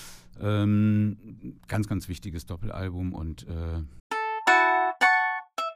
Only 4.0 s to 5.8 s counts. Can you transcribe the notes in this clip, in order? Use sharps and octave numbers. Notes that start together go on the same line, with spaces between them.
A4
E4 F#4 F#5 A5
F#5 A5 C#6
E5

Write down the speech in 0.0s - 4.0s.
Ähm, ganz, ganz wichtiges Doppelalbum und äh,